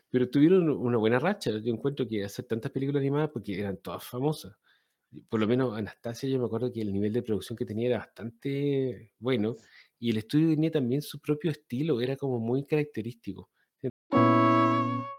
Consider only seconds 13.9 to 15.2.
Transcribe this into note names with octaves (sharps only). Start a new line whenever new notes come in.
A#2 B3 C#4 E4 C#5